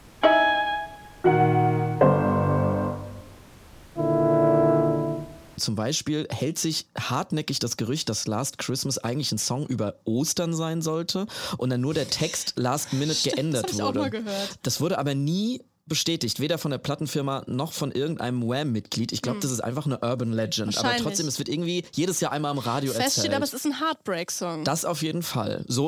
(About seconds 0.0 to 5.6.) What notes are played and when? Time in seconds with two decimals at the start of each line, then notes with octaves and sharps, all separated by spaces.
0.23 D#4 E4 E5 G#5
1.24 A#2 D#3 F#4 F#5
2.01 G1 G2 C5
3.98 A#2 D3 D#3 E4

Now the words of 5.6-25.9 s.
Zum Beispiel hält sich hartnäckig das Gerücht, dass Last Christmas eigentlich ein Song über Ostern sein sollte und dann nur der Text Last Minute geändert das ich wurde. auch mal gehört. Das wurde aber nie bestätigt, weder von der Plattenfirma noch von irgendeinem Wham-Mitglied. Ich glaube, das ist einfach eine Urban Legend. Aber trotzdem, es wird irgendwie jedes Jahr einmal am Radio Fest steht erzählt. aber, es ist ein Heartbreak-Song. das auf jeden Fall. So